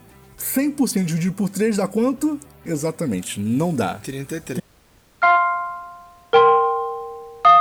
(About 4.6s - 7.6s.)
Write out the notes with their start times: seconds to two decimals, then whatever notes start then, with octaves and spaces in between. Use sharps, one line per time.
5.22 F5 C6 F6
6.33 A#4 G5 C6
7.45 F5 D#6